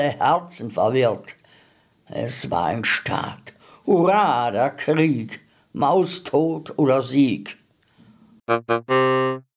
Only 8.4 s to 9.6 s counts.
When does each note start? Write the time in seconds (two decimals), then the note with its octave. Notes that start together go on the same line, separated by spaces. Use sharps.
8.49 A#2
8.69 A#2
8.89 C3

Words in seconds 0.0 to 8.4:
Herzen verwirrt. Es war ein Staat, hurra, der Krieg, Maustod oder Sieg.